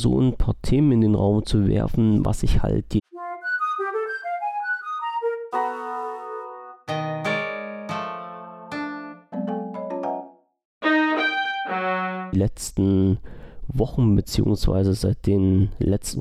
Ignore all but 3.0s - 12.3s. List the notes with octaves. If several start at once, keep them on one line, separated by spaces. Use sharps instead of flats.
F4
F#6
D#6
G4
A4
G6
F5
G#5
F#6
D#6
A#5
A#4
B3 F#4 A4 A#5
B2 D#3 D#5
G#3 A#4 C#5 D5
F3 A3
D4
F#3 G#3 B3 C4 D5
B3 A4 F5 G5 G#5
C#5 D#5 B5
C#4 F4 C#5 A5
B4 D#5 E5 F#5 G#5 A#5
D#4
G5
F#3